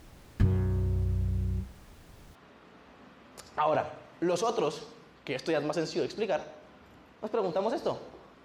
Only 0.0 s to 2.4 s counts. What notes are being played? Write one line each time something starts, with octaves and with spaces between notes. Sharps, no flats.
B1 F#2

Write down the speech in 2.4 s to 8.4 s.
Ahora, los otros, que esto ya es más sencillo de explicar, nos preguntamos esto.